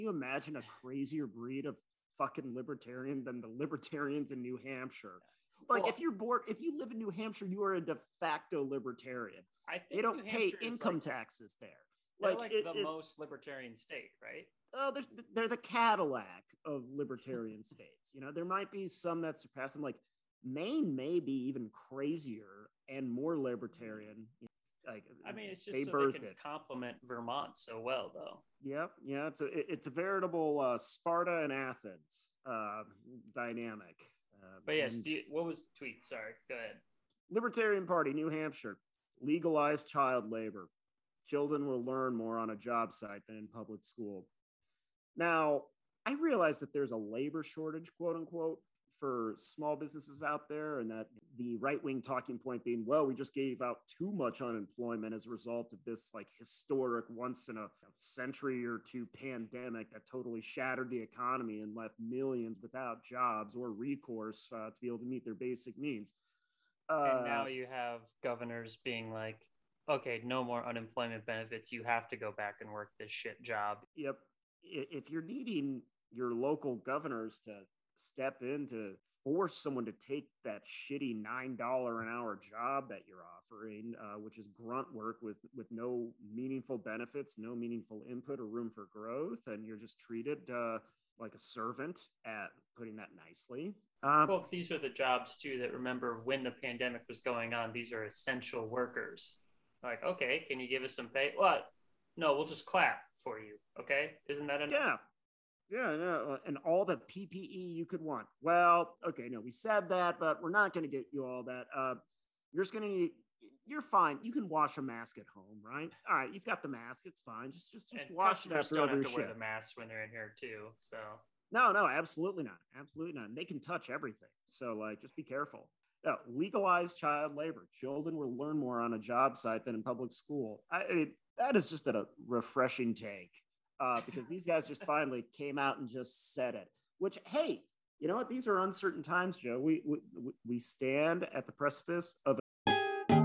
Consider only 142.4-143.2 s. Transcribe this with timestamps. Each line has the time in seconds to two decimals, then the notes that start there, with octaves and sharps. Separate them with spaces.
142.67 G4 G#4 G#5
143.09 D#3 A#3 G4 G#4